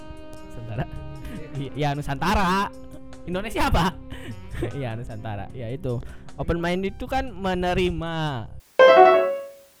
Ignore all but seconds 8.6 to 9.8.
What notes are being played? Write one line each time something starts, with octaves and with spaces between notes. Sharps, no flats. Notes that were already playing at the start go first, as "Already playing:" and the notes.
C5
E5
F#4
E5
C#5